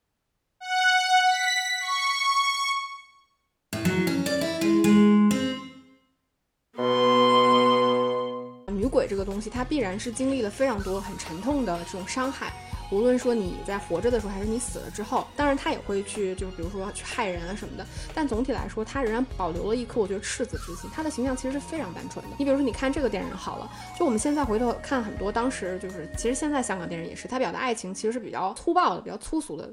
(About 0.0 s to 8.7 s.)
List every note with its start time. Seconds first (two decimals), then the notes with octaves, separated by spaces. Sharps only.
0.60 F#5
1.26 B6
1.80 C#6
3.73 A2
3.85 F#3
4.07 C#4
4.26 D5
4.41 E4
4.61 G#3
4.84 G#3
5.31 C4
6.79 B2 B3 C6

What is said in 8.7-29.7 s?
女鬼这个东西，它必然是经历了非常多很沉痛的这种伤害。无论说你在活着的时候，还是你死了之后，当然他也会去，就是比如说去害人啊什么的。但总体来说，他仍然保留了一颗我觉得赤子之心。他的形象其实是非常单纯的。你比如说，你看这个电影好了，就我们现在回头看很多当时就是，其实现在香港电影也是，他表达爱情其实是比较粗暴的，比较粗俗的。